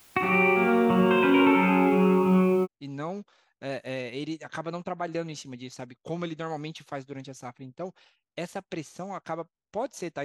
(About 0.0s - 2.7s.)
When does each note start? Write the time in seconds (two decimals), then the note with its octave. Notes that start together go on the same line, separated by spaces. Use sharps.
0.16 F#4
0.23 F#3 G4
0.56 A#3
0.90 F#3
1.11 C5
1.23 C#4 B4
1.34 A#4
1.47 A4
1.58 F#3 G#4
1.92 F#3
2.26 F#3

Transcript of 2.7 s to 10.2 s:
E não, é, é, ele acaba não trabalhando em cima disso, sabe? Como ele normalmente faz durante a safra. Então, essa pressão acaba, pode ser, tá?